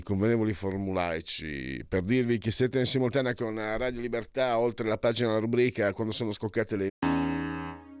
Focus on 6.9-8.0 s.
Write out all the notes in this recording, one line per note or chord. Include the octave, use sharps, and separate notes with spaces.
E2 C#4 D#4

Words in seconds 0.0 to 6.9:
convenevoli formulaici per dirvi che siete in simultanea con Radio Libertà, oltre la pagina la rubrica quando sono scoccate le